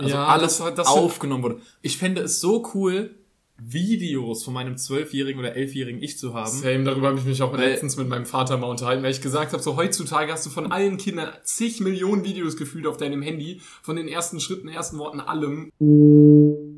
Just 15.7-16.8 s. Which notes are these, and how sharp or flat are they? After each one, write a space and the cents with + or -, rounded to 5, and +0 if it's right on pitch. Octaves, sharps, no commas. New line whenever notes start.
D3 +20